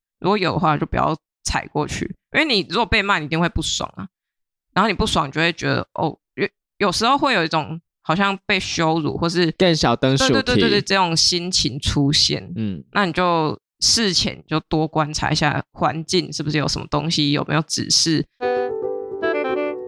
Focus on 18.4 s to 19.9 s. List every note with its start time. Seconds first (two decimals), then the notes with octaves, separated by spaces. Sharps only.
18.42 B3 G4 B4
18.57 G4
18.69 A4
18.82 G4 B4
19.11 G4
19.22 E4 F#4 A4
19.34 D4
19.44 C4
19.49 F#4
19.56 D4